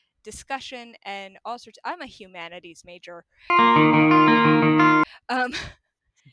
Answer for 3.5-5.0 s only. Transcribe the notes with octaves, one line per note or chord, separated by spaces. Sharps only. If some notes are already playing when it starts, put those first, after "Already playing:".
Already playing: F4
A#3
D#3
D#3
F4
A#3
D#3
D#3
F4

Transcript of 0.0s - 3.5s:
discussion and all sorts. I'm a humanities major.